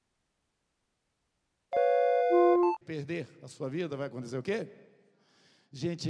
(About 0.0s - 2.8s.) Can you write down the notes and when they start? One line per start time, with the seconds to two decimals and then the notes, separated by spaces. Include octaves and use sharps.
1.73 B4 C#5 F5
2.30 F4
2.63 A5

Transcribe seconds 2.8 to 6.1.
perder a sua vida, vai acontecer o quê? Gente,